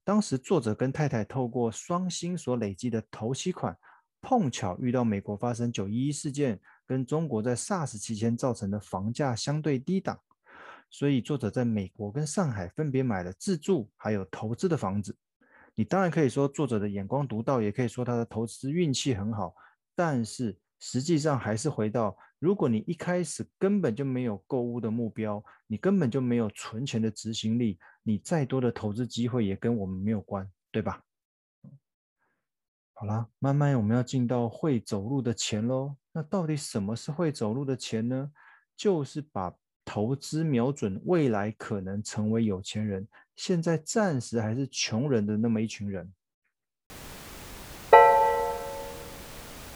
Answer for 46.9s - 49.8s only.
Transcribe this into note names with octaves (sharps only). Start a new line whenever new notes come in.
A#4 C#5 F5 A5 C6